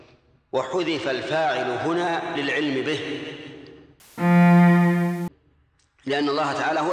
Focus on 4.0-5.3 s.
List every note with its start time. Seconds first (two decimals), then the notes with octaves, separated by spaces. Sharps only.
4.19 F3